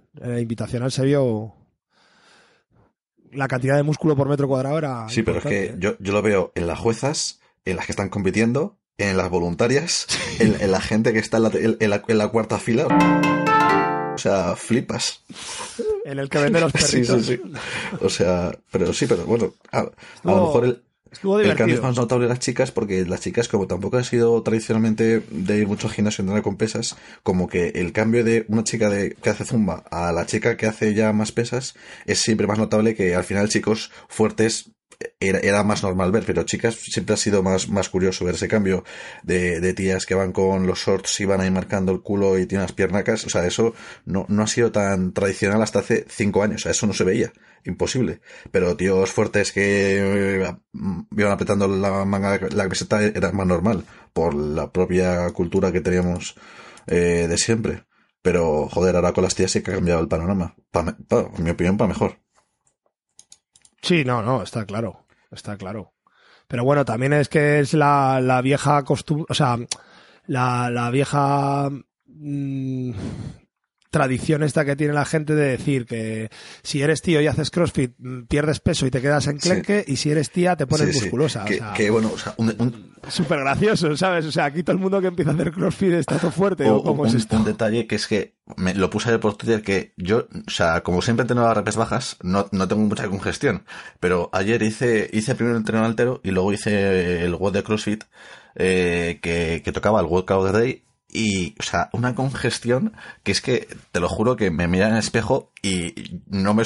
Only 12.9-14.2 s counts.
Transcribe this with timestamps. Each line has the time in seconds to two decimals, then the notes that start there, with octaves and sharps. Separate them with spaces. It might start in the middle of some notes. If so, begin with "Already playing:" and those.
Already playing: D3 F3 A3 D#5
13.00 C5
13.23 C5
13.46 A4
13.60 F4
13.69 G4